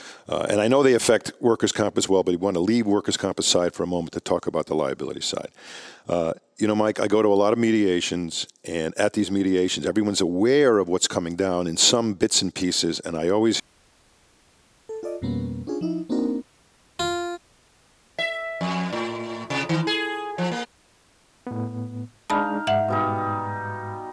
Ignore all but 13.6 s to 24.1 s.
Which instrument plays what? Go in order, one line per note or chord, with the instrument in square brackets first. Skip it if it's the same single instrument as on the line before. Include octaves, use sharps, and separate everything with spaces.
[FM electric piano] A4
F4 A4 D5 D#5
F2 B2 G3 A#3 B3 C#4
C#4 D4 F4 G#4
F3 D#4 E4
A#3 C4 D4 D#4 F#4 A#4
[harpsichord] F4
[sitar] E5
F2
A2
C3
D#3
G#4
F3
A#3
[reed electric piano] A2 B3
[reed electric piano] G#3 D4 [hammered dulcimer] D#4 F5 [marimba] A5 B5
[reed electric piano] G#2 [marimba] E5 F#5
[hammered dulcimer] B2 G3 D#4